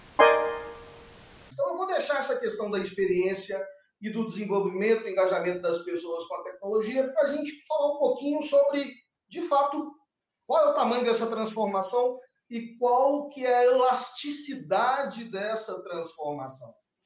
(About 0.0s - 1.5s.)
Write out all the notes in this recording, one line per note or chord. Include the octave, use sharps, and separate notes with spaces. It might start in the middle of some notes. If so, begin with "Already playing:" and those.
A#4 D5 D#5 G5 G#5 C6